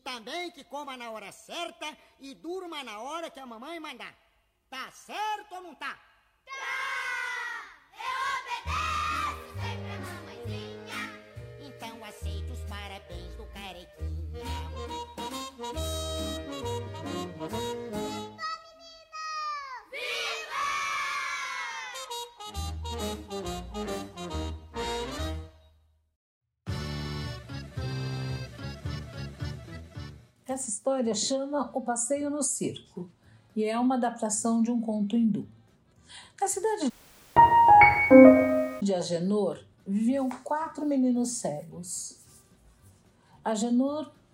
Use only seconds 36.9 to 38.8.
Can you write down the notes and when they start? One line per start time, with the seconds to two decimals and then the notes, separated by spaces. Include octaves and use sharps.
37.37 A#5
37.68 G#5
37.81 C#7
38.11 C4
38.25 D#5